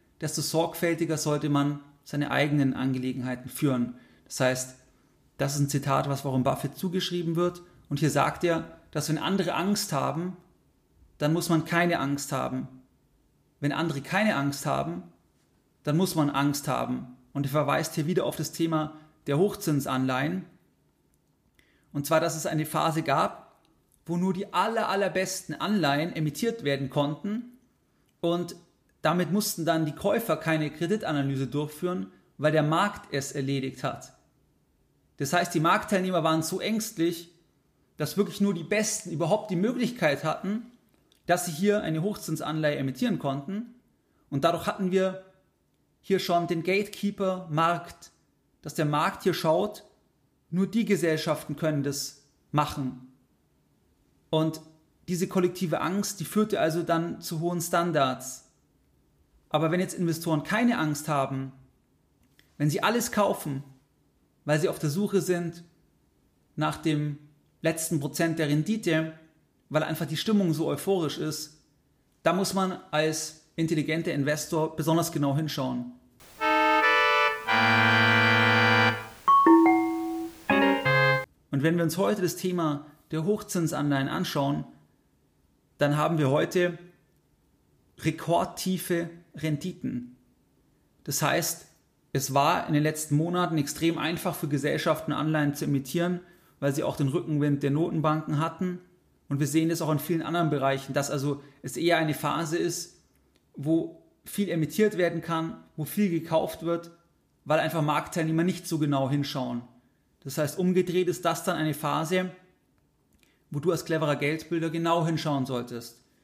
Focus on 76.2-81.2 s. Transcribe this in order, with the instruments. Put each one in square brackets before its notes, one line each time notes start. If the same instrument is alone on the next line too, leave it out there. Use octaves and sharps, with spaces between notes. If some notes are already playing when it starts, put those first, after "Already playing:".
[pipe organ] D#4 A4
A4 B4 D5
A2 A#3 B4 G5
[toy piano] C#6
E4
F#5
[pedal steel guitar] G3 C#4 G#5 [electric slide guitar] G#3 F#4
[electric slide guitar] A#4 C5
[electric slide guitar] C#3 [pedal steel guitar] G#4 [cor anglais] C5